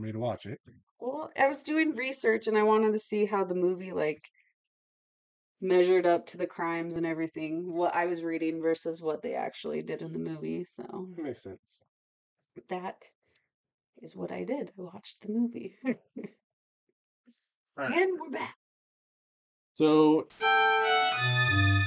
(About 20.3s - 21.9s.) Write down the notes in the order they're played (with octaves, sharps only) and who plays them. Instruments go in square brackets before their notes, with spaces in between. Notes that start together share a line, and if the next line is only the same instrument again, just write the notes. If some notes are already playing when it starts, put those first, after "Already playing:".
[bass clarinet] A4 [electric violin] G5
[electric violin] E5 F#5
[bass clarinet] B2 [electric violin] D#6 A6
[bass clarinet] G2